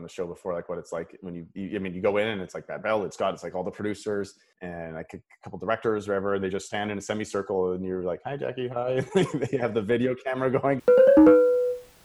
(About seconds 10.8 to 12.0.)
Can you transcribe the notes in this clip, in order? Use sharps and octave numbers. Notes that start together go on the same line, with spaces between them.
B4
C5
C#5
D#4
B4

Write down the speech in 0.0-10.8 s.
the show before, like what it's like when you, you I mean, you go in and it's like that bell, it's got it's like all the producers and like a couple directors, whatever. They just stand in a semicircle, and you're like, "Hi, Jackie, hi." they have the video camera going.